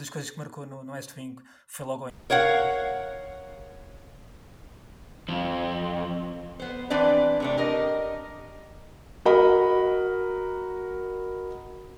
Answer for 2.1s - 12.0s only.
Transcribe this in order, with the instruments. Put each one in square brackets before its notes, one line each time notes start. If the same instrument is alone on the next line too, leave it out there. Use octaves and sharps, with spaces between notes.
[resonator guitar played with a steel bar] A#4 C#5 F5 F#5
[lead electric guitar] F2
[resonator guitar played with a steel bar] B3 C5
E3 C4 D4 B4 D5
C3 A3 D4
G4 A#4 D#5
[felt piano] F#4 A#4 D#5 B5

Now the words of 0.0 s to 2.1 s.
das coisas que marcou no, no West Wing foi logo ao